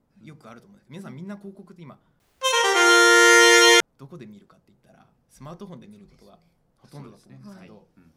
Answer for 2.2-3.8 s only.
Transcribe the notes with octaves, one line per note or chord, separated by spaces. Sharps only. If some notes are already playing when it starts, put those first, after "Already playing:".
C5
A#4
G4
F4 A#4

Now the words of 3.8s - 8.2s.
どこで見るかって言ったらスマートフォンで見ることがほとんどだと思うんですけど